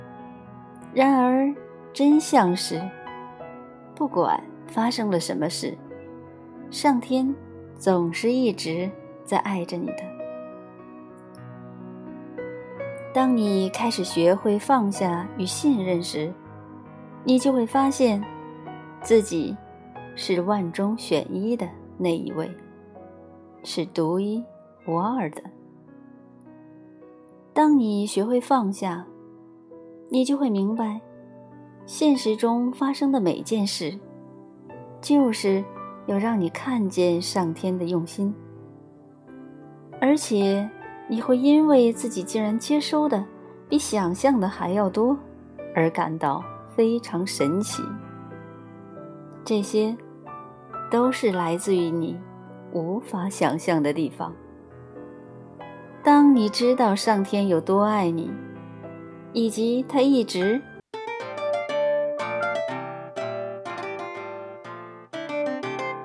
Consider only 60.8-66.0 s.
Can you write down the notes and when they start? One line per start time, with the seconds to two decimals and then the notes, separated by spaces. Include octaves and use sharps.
60.94 A4
61.07 A#4
61.20 A2 G3 C5
61.37 D5
61.53 F5
61.69 D3 A3 D5
62.19 A#2 F3 A3 D5
62.42 F5
62.55 E5
62.68 C3 E3 G3
63.16 A#2 G3 E5
63.65 A2 E3 G3 F4
63.78 F4
63.83 G4
63.99 F4
64.15 A2 G3
64.64 A#2 F3 A3
65.13 D3 A3 E4
65.29 D4
65.46 C4
65.63 C3 E3 A3 G4
65.79 C5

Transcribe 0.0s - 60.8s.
然而，真相是，不管发生了什么事，上天总是一直在爱着你的。当你开始学会放下与信任时，你就会发现。自己是万中选一的那一位，是独一无二的。当你学会放下，你就会明白，现实中发生的每件事，就是要让你看见上天的用心，而且你会因为自己竟然接收的比想象的还要多，而感到非常神奇。这些，都是来自于你无法想象的地方。当你知道上天有多爱你，以及他一直